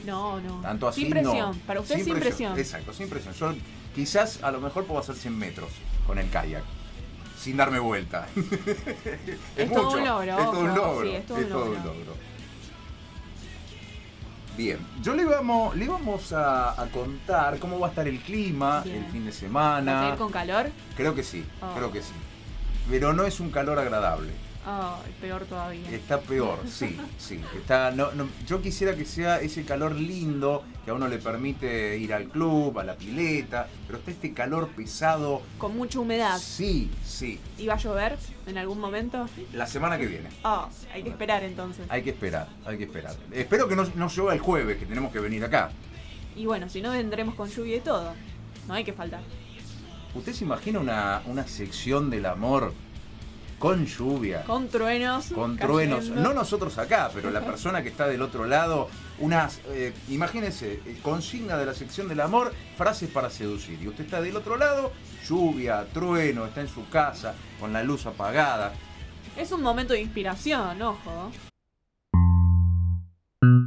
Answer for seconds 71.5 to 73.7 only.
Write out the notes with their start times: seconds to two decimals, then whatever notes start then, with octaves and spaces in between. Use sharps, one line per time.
72.14 F2
73.42 B2